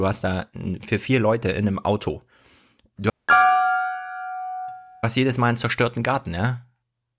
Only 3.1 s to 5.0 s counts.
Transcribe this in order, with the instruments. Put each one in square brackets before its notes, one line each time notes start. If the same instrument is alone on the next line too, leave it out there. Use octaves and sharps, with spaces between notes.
[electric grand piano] F#5 D6 F6 G#6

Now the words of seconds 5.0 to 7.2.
hast jedes Mal einen zerstörten Garten, ja?